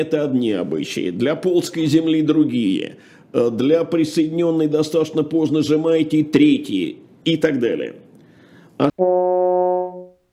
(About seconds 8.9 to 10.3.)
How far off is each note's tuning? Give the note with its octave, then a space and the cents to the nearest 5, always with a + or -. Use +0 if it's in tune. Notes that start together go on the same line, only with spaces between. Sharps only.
F#3 -35